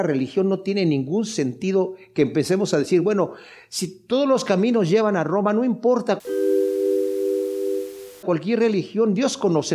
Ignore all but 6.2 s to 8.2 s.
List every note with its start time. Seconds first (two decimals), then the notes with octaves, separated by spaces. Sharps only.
6.25 D#4 G4 B4